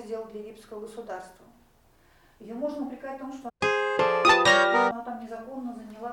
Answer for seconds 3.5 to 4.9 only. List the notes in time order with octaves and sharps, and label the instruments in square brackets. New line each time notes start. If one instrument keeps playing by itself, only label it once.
[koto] G#4 [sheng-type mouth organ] C5
[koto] F3 [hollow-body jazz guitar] A4 C5 [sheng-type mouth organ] D5
[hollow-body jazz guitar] F4 G4 B4 [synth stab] A5 D#6
[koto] G3 [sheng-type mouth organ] C#5 G6 [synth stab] F6 A#6
[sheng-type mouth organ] B3 A#4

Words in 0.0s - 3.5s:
сделала для египетского государства. Ее можно упрекать в том, что